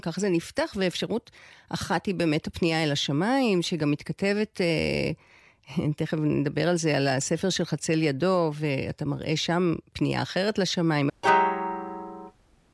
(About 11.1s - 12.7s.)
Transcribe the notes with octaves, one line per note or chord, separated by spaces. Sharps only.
F#3 G#3 E4 G4 C#5 A#5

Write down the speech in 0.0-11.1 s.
כך זה נפתח, ואפשרות אחת היא באמת הפנייה אל השמיים, שגם מתכתבת... אה, תכף נדבר על זה, על הספר של חצל ידו, ואתה מראה שם פנייה אחרת לשמיים,